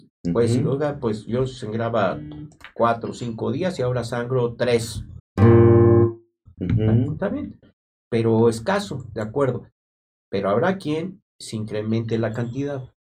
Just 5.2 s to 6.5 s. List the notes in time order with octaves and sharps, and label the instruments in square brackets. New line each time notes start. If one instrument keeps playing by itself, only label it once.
[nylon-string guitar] G2 A#2